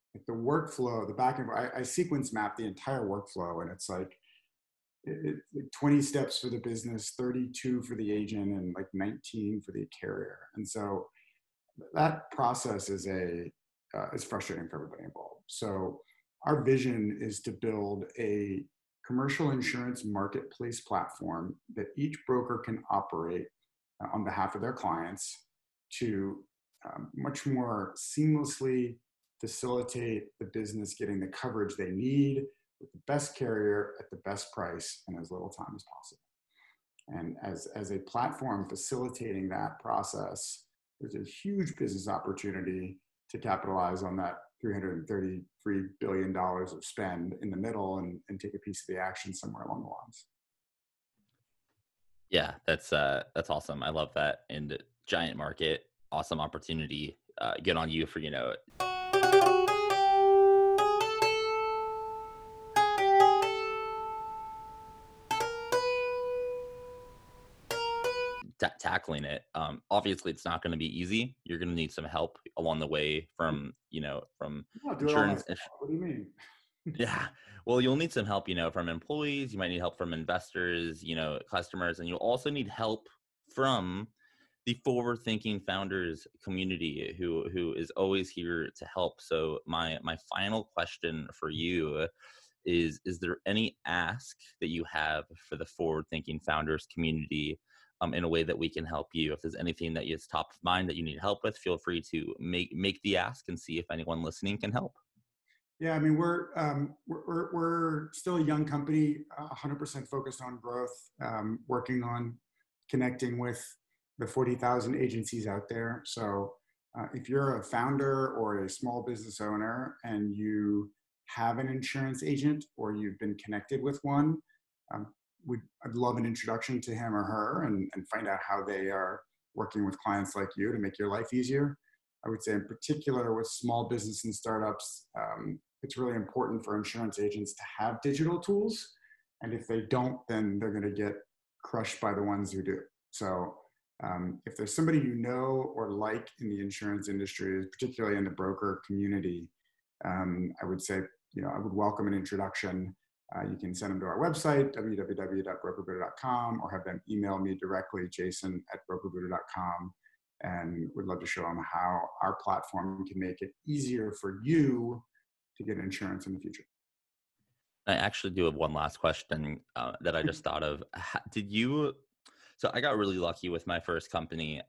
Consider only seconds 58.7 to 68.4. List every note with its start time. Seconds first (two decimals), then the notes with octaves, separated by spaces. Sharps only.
58.80 F#4
59.13 G4
59.23 F#4
59.32 G4
59.41 F4
59.46 F#4
59.68 G#4
59.90 G4
60.78 G#4
61.01 A4
61.22 A4
62.76 G#4
62.98 G4
63.20 G#4
63.42 A4
65.31 A4
65.40 A#4
65.72 B4
67.71 A#4
68.04 B4